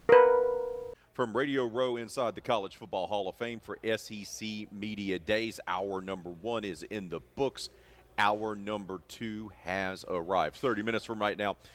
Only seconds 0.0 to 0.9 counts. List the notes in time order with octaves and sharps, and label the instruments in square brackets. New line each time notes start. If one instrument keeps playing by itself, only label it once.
[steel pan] A#4 B4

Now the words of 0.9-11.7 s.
from Radio Row inside the College Football Hall of Fame for SEC Media Days. Hour number one is in the books. Hour number two has arrived. 30 minutes from right now